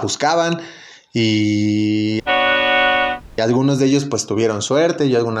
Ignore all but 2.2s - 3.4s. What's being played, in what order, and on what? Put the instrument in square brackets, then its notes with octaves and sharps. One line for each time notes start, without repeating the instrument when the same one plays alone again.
[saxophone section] B3 D4 F#4 C#5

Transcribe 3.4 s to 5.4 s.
algunos de ellos pues tuvieron suerte. Yo alguna